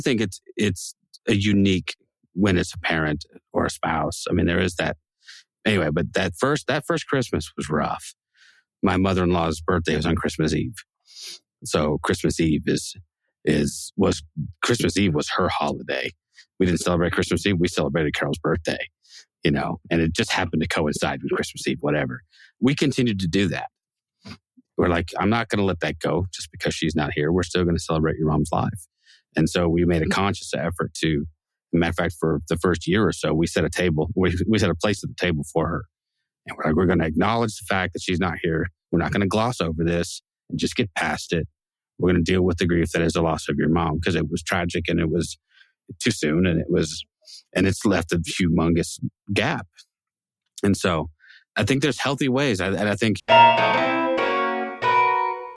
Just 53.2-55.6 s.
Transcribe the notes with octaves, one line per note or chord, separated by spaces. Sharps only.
A#2 E5 F5 A#5
F#3 A3 D#4
C4 E4
A#3 C#4 F#4
F#4 A#4 B4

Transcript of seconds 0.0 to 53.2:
think it's it's a unique when it's a parent or a spouse. I mean, there is that anyway. But that first that first Christmas was rough. My mother in law's birthday was on Christmas Eve, so Christmas Eve is is was Christmas Eve was her holiday. We didn't celebrate Christmas Eve. We celebrated Carol's birthday, you know, and it just happened to coincide with Christmas Eve, whatever. We continued to do that. We're like, I'm not going to let that go just because she's not here. We're still going to celebrate your mom's life. And so we made a mm-hmm. conscious effort to, matter of fact, for the first year or so, we set a table, we, we set a place at the table for her. And we're like, we're going to acknowledge the fact that she's not here. We're not going to gloss over this and just get past it. We're going to deal with the grief that is the loss of your mom because it was tragic and it was too soon and it was, and it's left a humongous gap. And so I think there's healthy ways. I, and I think